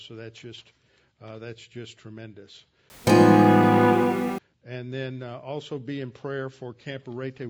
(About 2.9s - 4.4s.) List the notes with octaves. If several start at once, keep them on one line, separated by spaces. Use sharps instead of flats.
A2 E3 F3 G3 G#3 B3 D#4 G#4